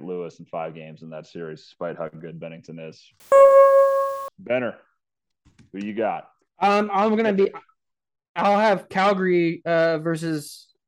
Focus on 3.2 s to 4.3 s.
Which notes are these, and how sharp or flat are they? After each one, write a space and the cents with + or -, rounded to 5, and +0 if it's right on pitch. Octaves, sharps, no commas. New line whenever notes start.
C#5 -20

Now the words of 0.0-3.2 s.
Louis in five games in that series, despite how good Binnington is.